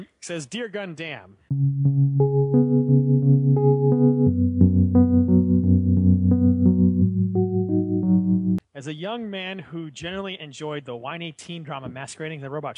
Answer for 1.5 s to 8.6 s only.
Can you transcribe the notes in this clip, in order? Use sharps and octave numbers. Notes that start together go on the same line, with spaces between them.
C#3
C#3
G#4
B3
C#3
C#3
G#4
B3
F#2
F#2
B3
F#3
F#2
F#2
B3
F#3
G#2
F#4
D#4
F#3